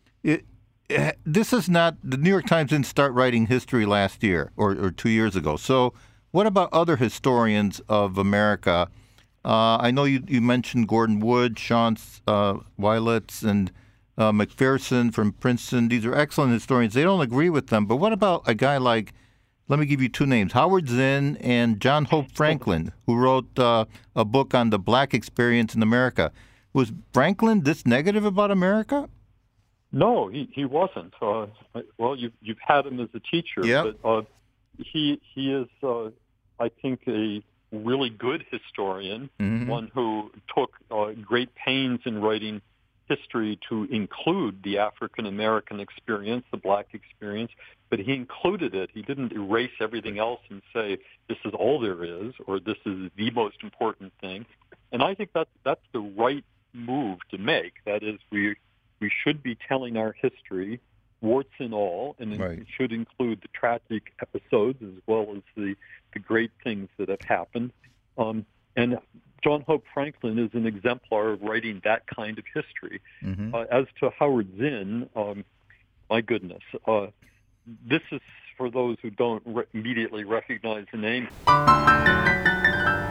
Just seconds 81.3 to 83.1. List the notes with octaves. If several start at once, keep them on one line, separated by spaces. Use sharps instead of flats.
D3 B5 D6
D2 C6 E6
D2 E6 G6
F#3 F#6 A6
F#3 G6 B6
F#3 F#6 A6
G2 A6
G6
F#6
G2 E6 G6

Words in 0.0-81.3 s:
it, it, this is not the New York Times didn't start writing history last year or, or two years ago. So what about other historians of America? Uh, I know you, you mentioned Gordon Wood, Sean uh, Wilentz, and uh, McPherson from Princeton. These are excellent historians. They don't agree with them. But what about a guy like, let me give you two names, Howard Zinn and John Hope Franklin, who wrote uh, a book on the black experience in America. Was Franklin this negative about America? No, he he wasn't. Uh, well, you've you've had him as a teacher, Yep. but uh, he he is, uh, I think, a really good historian, Mhm. one who took uh, great pains in writing history to include the African American experience, the black experience, but he included it. He didn't erase everything else and say this is all there is or this is the most important thing. And I think that that's the right move to make. That is, we we should be telling our history, warts and all, and Right. it should include the tragic episodes as well as the, the great things that have happened. Um, and John Hope Franklin is an exemplar of writing that kind of history. Mm-hmm. Uh, as to Howard Zinn, um, my goodness, uh, this is for those who don't re- immediately recognize the name.